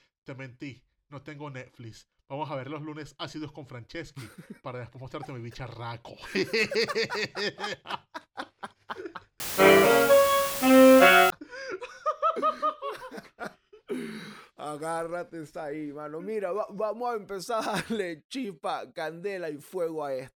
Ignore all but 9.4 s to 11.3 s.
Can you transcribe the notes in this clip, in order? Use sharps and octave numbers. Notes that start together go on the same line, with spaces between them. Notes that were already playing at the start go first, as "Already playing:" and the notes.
G2 D3 E3 G3
C#3 A#3 C#4
C#5
C4
F#3 F5